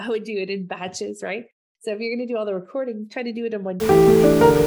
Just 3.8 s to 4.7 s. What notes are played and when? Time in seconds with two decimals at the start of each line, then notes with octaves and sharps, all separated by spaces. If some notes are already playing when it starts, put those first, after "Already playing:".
Already playing: A3
3.89 E3 G4
4.07 A3
4.24 D4
4.41 D3 A#4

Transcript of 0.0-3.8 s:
I would do it in batches, right? So if you're going to do all the recording, try to do it in one